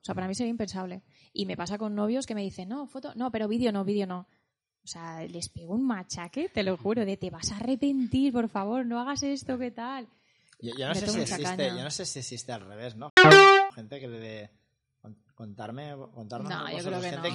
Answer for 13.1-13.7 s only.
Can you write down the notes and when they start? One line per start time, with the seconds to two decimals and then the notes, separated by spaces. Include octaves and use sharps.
13.17 F#4
13.24 D#3
13.31 G4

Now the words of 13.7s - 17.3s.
Gente que le con- contarme, contarnos No, yo creo que gente no.